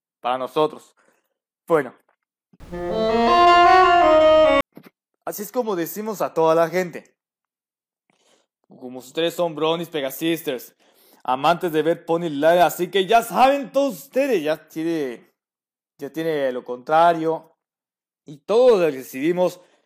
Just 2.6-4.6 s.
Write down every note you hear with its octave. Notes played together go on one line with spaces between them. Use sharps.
F3
A3
A#3
F4
F4
F#4
F4
D#4
D#4
C#4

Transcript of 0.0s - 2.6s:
para nosotros. Bueno,